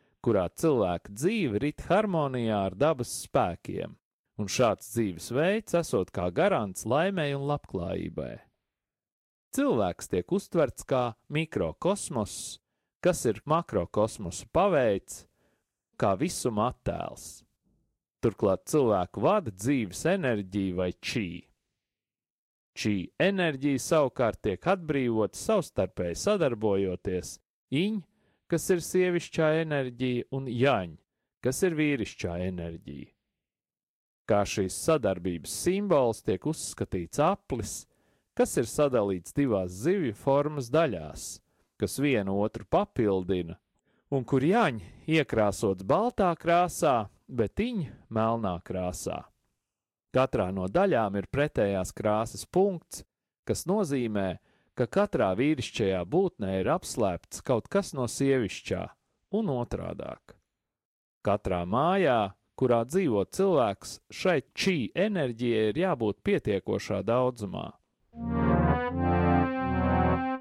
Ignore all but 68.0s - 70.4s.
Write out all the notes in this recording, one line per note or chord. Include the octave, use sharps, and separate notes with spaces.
D#2 C#3 F3 A#3
B3
F2 D3 F3 C4
E2 B2 F#3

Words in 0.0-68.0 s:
kurā cilvēka dzīve rit harmonijā ar dabas spēkiem un šāds dzīvesveids esot kā garants laimei un labklājībai. Cilvēks tiek uztverts kā mikrokosmos, kas ir makrokosmosa paveids, kā visuma attēls. Turklāt cilvēku vada dzīves enerģija vai čī. Šī enerģija savukārt tiek atbrīvota savstarpēji sadarbojoties iņ, kas ir sievišķā enerģija, un jaņ, kas ir vīrišķā enerģija. Kā šīs sadarbības simbols tiek uzskatīts aplis, kas ir sadalīts divās zivju formas daļās, kas vienu otru papildina, un kur jāņa iekrāsots baltā krāsā, bet viņa melnā krāsā. Katrā no daļām ir pretējās krāsas punkts, kas nozīmē, ka katrā vīrišķajā būtnē ir apslēpts kaut kas no sievišķā, un otrādāk. Katrā mājā kurā dzīvo cilvēks, šai čī enerģijai ir jābūt pietiekošā daudzumā.